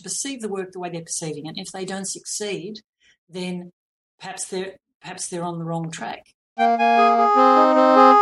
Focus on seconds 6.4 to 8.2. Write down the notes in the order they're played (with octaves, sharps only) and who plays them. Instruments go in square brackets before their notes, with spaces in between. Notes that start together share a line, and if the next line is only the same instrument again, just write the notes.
[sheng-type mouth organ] A#3 G5
A#3 G#5
G#4
G#4
C4
D#4
C4
G#4